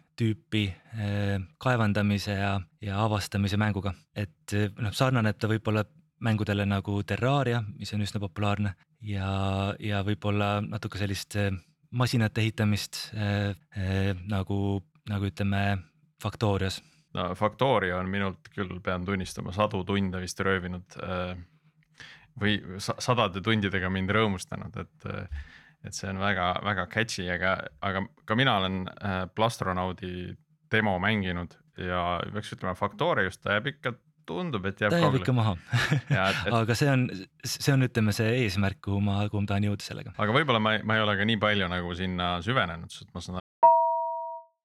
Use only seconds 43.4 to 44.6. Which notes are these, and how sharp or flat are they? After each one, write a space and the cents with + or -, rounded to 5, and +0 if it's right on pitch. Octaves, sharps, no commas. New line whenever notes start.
E5 +0 A#5 +25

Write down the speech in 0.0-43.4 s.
tüüpi äh, kaevandamise ja, ja avastamise mänguga, et äh, noh, sarnaneb ta võib-olla mängudele nagu Terraria, mis on üsna populaarne ja, ja võib-olla natuke sellist masinate ehitamist äh, äh, nagu nagu ütleme Factorias? no Factoria on minult küll, pean tunnistama, sadu tunde vist röövinud äh, või sadade tundidega mind rõõmustanud, et. Et see on väga-väga catchy, aga, aga ka mina olen äh, Plastronaudi demo mänginud ja peaks ütlema, Factoriast ta jääb ikka tundub, et jääb. ta jääb ikka maha et... aga see on, see on, ütleme see eesmärk, kuhu ma, kuhu ma tahan jõuda sellega. aga võib-olla ma, ma ei ole ka nii palju nagu sinna süvenenud, sest ma saan